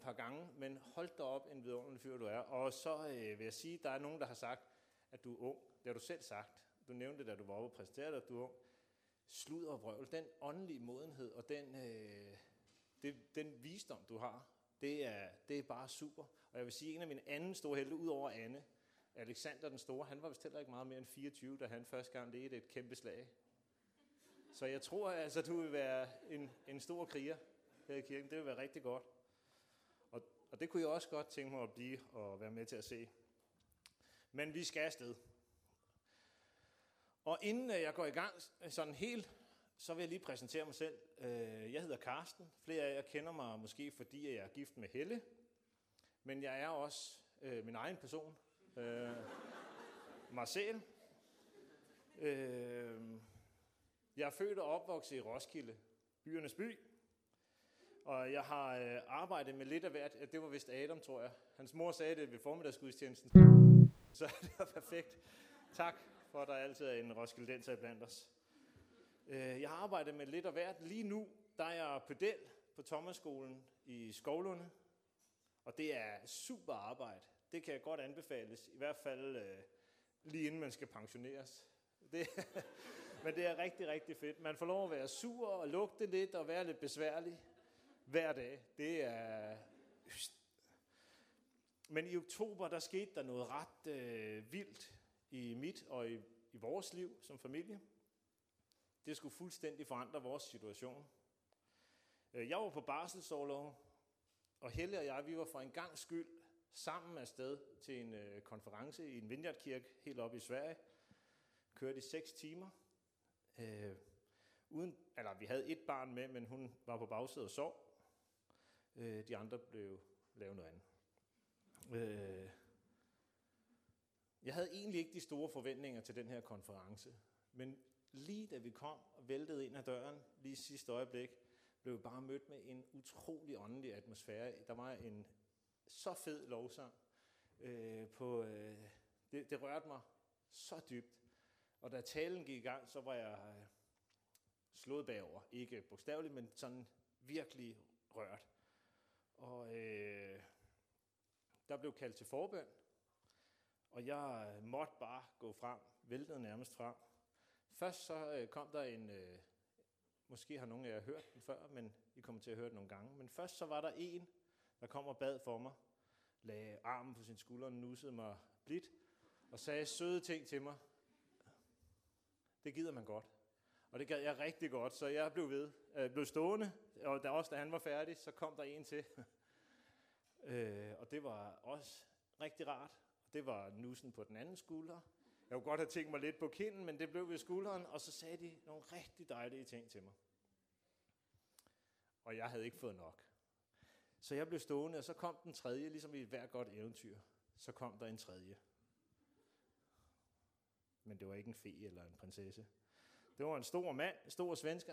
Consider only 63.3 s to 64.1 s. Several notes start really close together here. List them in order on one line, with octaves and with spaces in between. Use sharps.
F#3 D#3 B2